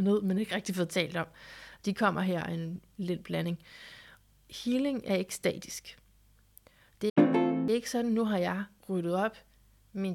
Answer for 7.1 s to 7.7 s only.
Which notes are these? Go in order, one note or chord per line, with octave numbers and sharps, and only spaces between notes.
E3 A3 C4 D4 F4
F4 A4